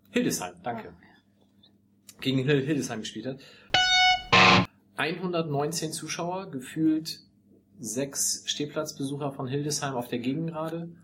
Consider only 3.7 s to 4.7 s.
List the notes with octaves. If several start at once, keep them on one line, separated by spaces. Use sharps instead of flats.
F#5
F#2 A#2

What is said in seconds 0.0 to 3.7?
Hildesheim, danke. Gegen Hil- Hildesheim gespielt hat.